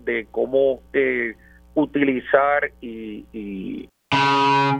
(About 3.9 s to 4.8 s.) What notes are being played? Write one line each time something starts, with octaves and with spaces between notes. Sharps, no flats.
C#3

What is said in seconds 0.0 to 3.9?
de cómo eh, utilizar y, y,